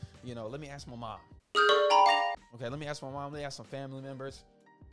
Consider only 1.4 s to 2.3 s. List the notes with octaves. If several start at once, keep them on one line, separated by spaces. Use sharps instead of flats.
G#4 D#6 F6 G6
A4 D5 C#6
G5 A#5 B5
F5 D6 A#6 F7